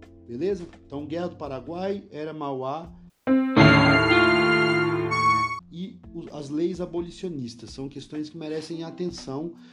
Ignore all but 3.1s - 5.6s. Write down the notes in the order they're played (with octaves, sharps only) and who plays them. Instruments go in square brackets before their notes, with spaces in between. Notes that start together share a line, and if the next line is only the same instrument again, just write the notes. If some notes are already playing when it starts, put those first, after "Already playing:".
[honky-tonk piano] C4
[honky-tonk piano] D#2 A2 [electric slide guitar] D3 C#4 E4 [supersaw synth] F6 C7
[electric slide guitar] F4
[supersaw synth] C#6